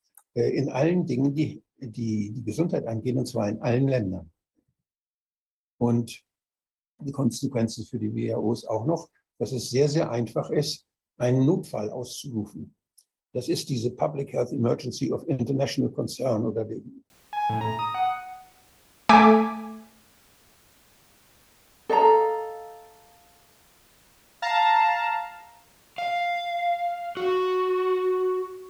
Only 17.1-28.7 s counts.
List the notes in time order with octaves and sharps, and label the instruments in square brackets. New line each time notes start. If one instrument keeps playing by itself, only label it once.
[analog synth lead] G#5
A2
A#5
D#6
F#5
[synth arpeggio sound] A3 G#5 D6 B6
[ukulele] A4 D#5 F5 A#5
[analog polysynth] F5 A5 A#5
[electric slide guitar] F5
F#4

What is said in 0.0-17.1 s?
äh, in allen Dingen, die, die die Gesundheit angehen, und zwar in allen Ländern. Und die Konsequenzen für die WHO ist auch noch, dass es sehr, sehr einfach ist, einen Notfall auszurufen. Das ist diese Public Health Emergency of International Concern oder die